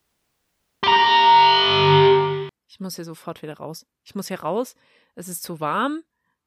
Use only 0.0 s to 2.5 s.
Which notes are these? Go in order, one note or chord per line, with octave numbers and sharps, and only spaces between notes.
G4 A#5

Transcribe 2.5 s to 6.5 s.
ich muss hier sofort wieder raus. Ich muss hier raus. Es ist zu warm.